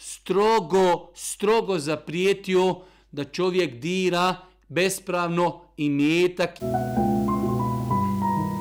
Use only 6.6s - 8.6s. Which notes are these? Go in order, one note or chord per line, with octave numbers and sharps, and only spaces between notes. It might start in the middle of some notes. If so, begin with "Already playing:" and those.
Already playing: C#2 B2 E5
F#5
C#2 G5
C6
B2
C6
B5
G2 B5
A#5
D#3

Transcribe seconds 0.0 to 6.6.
strogo, strogo zaprijetio da čovjek dira bespravno i metak